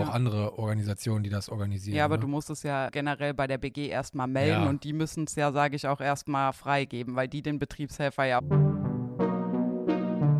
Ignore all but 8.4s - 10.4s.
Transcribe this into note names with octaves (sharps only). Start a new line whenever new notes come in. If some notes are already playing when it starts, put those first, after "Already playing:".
Already playing: F2 D3
D3 G3
B2
F#3 A#3 D#4
B2
F#3 A#3 D#4
D3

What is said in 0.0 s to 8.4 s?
auch andere Organisationen, die das organisieren. Ja, aber ne? du musst es ja generell bei der BG erstmal melden ja. und die müssen es ja, sage ich, auch erstmal freigeben, weil die den Betriebshelfer ja